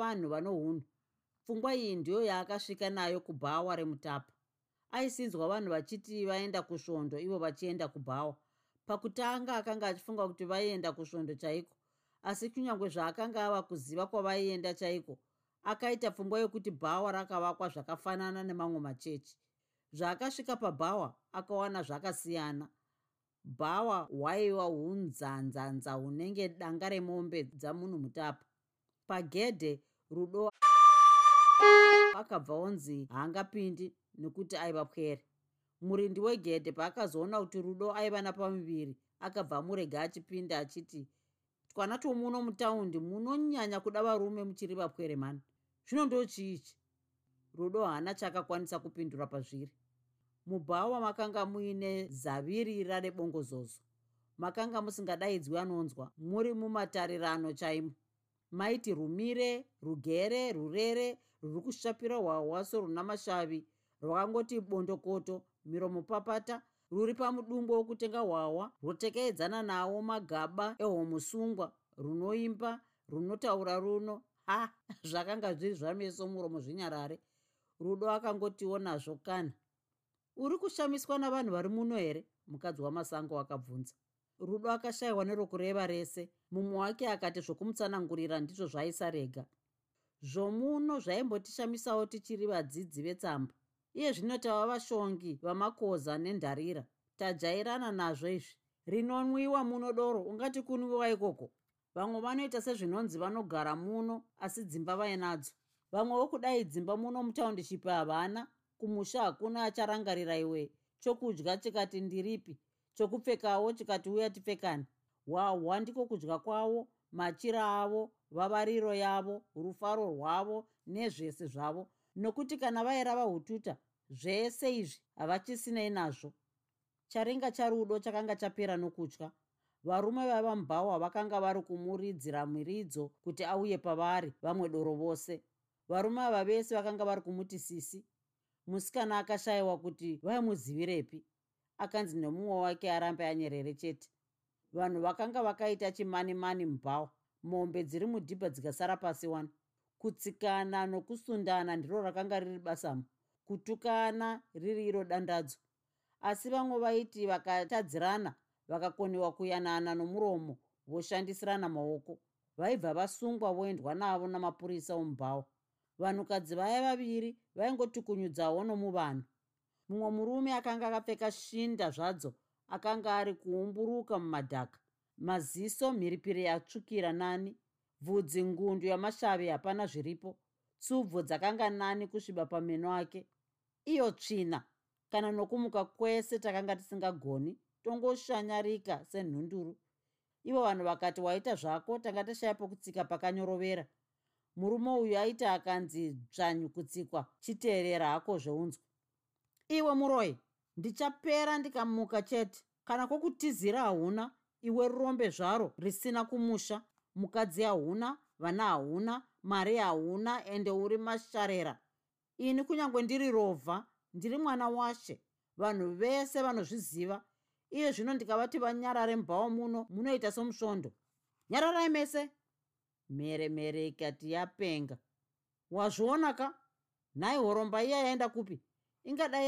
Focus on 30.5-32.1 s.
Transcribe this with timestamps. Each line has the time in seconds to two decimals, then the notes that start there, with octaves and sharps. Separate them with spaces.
30.62 D6
31.61 G#4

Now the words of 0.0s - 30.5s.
vanhu vanohunhu? Pfungwa iyi ndiyo yaakasvika nayo kubhawa remutapa. Aisinzwa vanhu vachiti vaenda kusvondo ivo vachienda kubhawa. Pakutanga akanga achifunga kuti vaienda kusvondo chaiko asi kunyange zvaakanga ava kuziva kwavaienda chaiko akaita pfungwa yokuti bhawa rakavakwa zvakafanana nemamwe machechi. Zvaakasvika pabhawa akawana zvakasiyana bhawa hwaiva hunzanzanza hunenge danga remombe dzamunhu mutapa pagedhe rudo